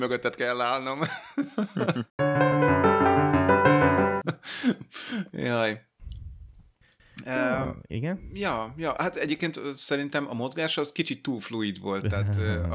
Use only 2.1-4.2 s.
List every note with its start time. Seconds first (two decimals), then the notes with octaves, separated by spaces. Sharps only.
2.19 D3 C#5
2.35 D3
2.41 C5
2.51 D3
2.62 B4
2.68 F#2
2.84 G3 A4
3.00 F#2
3.05 G4
3.16 D3
3.33 F#2
3.49 G3 B4
3.65 D3 C5
3.81 F#2 B4
3.98 G3 B4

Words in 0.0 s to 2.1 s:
mögötted kell állnom.